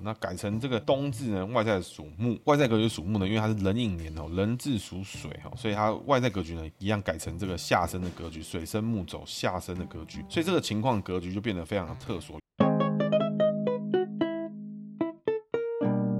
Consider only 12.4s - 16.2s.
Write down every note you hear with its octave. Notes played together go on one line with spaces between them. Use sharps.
D#3 G#3 C4 C#5
C#5
D5
D#5
E5
D#5
B4
F#4
E4
E4
A4
A#4
B2 G3 A#3 D4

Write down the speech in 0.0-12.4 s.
那改成这个冬至呢，外在属木，外在格局属木呢，因为它是壬寅年哦，人字属水哦，所以它外在格局呢一样改成这个下生的格局，水生木走下生的格局。所以这个情况格局就变得非常的特殊。